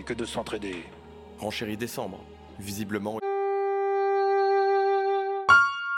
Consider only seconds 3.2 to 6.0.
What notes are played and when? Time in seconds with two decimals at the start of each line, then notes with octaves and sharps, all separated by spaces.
3.22 G4
5.49 C#6 F6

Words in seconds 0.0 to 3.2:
que de s'entraider. Renchérit Décembre. Visiblement,